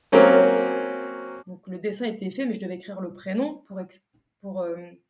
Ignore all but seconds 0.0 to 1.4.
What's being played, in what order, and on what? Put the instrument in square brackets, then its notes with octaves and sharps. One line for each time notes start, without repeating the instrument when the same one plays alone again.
[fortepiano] F#3 A#3 C4 C#4 A#4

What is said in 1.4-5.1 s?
Donc, le dessin était fait, mais je devais écrire le prénom pour, pour euh,